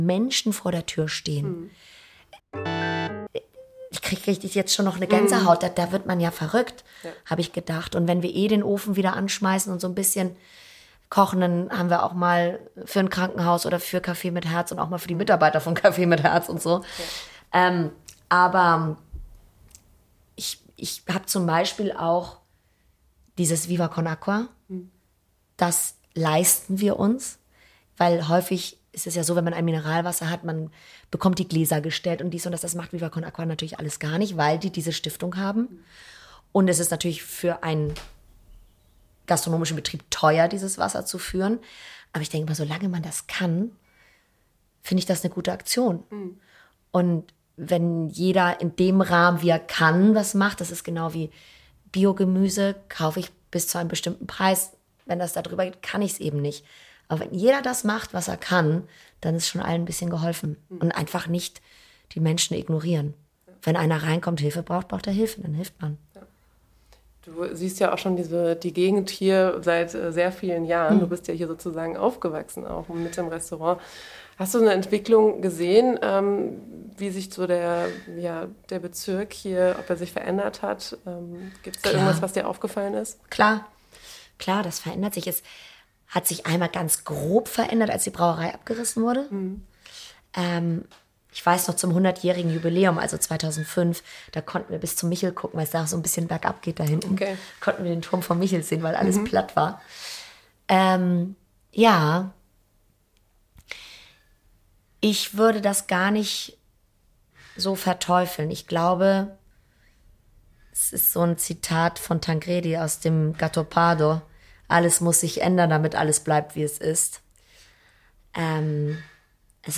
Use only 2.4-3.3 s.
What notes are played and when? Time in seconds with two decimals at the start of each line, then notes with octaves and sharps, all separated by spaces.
2.53 G2 A4 E7
2.65 E3 F#5 A5
2.81 G6 A6 B6
3.08 G#3